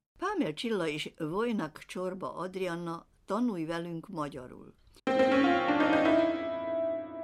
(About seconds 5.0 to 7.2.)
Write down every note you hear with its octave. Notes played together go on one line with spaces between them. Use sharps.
C4
C4
C#4
F4
D4
D#4
D#4
E4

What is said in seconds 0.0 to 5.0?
Pámel Csilla és Vojnak Csorba Adrianna Tanulj velünk magyarul